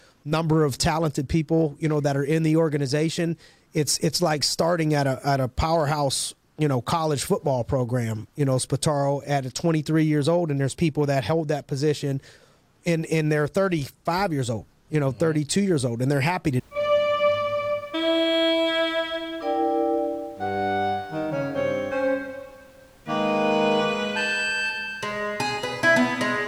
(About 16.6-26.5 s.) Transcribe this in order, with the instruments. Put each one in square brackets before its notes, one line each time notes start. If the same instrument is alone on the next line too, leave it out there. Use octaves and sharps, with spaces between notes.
[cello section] D5
[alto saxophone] E4
[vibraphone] D4 E4 A#4 D5 G5
[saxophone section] G2 F#5
D#3
C#3 C#4
G2 C4 C#5
C#4 C5
[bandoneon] D#3 A#3 [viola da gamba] G#3 B4
[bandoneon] A5 G6
[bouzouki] G#3
G#4
B4
E4
B3
G#3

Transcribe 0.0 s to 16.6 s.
number of talented people, you know, that are in the organization. It's it's like starting at a at a powerhouse you know college football program you know spataro at a 23 years old and there's people that hold that position and and they're 35 years old you know 32 years old and they're happy to